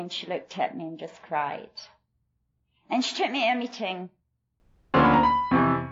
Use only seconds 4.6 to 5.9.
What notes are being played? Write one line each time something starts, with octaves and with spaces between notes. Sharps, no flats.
D2 D3 F3 A#3 C#4 C6
B5
A#5
B5
F2 C3 E3 C#6